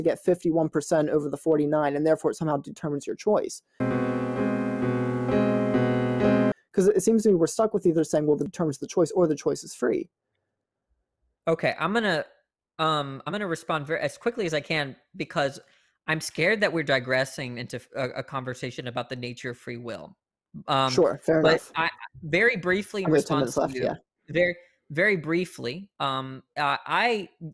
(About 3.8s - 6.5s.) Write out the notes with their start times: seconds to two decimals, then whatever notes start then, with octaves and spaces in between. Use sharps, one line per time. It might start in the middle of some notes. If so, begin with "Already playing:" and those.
Already playing: B2 G#3 C4
3.90 B2
4.36 G#3 C4
4.82 B2
5.28 G#3 C4
5.74 B2
6.20 G#3 C4